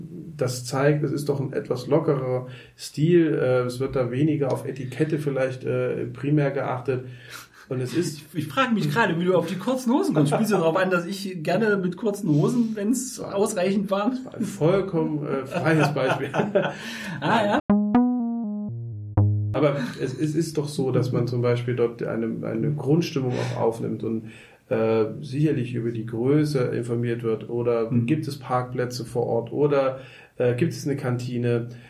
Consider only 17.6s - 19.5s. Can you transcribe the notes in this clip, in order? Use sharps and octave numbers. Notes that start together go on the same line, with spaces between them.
G#3
B3
A#3
G#3
A#2
G#2
G#2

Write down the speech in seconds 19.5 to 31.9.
Aber es, es ist doch so, dass man zum Beispiel dort eine, eine Grundstimmung auch aufnimmt und äh, sicherlich über die Größe informiert wird oder mhm. gibt es Parkplätze vor Ort oder äh, gibt es eine Kantine.